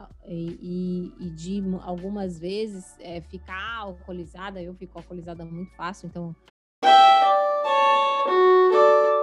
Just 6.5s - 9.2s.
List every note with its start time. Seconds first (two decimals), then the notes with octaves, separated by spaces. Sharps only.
6.82 E5 G5
7.24 D5
7.64 C#5 A5
8.27 F#4
8.72 A4 D5